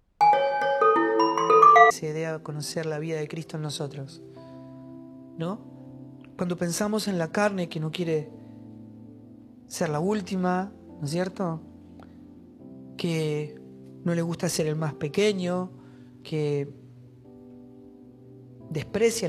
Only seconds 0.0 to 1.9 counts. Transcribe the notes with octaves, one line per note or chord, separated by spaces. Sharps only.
G#5
C#5
C#5
A4
E4
B5
C6
A4
D6
F5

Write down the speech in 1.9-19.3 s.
se dé a conocer la vida de Cristo en nosotros. ¿No? Cuando pensamos en la carne que no quiere ser la última, ¿no es cierto? Que no le gusta ser el más pequeño, que desprecia